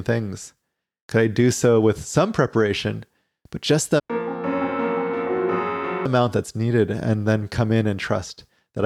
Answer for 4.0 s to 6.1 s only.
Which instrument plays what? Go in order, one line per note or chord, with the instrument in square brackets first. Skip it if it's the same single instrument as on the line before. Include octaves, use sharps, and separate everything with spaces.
[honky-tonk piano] F3 [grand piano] A#3
[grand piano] C4
[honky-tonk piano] F#2 [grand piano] C#4
[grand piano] C4
[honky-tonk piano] F3 [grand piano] A#3
[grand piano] C4
[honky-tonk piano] F3
[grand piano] F#4
F4
[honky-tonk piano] F#2 [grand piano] G#4
[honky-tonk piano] F3 [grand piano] F#4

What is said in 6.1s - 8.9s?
amount that's needed, and then come in and trust that